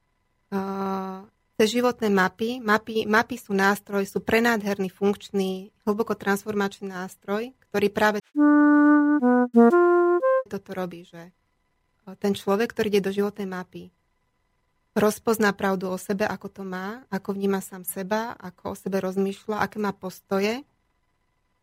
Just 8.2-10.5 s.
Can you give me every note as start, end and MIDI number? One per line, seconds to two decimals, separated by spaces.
8.36 9.20 62
9.21 9.43 59
9.55 9.69 58
9.71 10.20 65
10.21 10.38 72